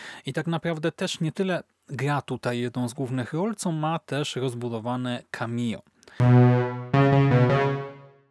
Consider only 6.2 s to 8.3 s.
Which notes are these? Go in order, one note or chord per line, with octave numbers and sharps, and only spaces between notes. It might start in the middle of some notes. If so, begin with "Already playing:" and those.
Already playing: B2
C#3
C#3
B2
C#3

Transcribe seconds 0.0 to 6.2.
i tak naprawdę też nie tyle gra tutaj jedną z głównych ról, co ma też rozbudowane cameo